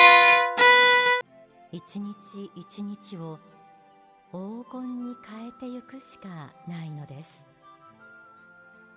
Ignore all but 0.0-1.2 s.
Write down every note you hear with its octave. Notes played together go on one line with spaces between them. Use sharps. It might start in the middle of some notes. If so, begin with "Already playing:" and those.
Already playing: F4 B4
B4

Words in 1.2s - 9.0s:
一日一日を黄金に変えてゆくしかないのです。